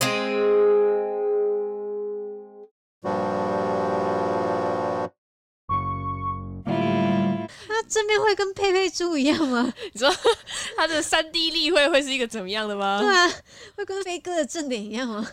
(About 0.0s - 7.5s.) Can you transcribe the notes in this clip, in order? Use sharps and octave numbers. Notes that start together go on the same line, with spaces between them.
G#3 C4 G#4
G2 A#2 F3 G3 F#4
F#1 F#2 C#3 C#6
A2 D3 F#3 G3 A#3 E4 F4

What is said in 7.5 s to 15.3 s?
它正面会跟佩佩猪一样吗？你说 它的三 D 立绘会是一个怎么样的吗？对啊，会跟飞哥的正脸一样吗？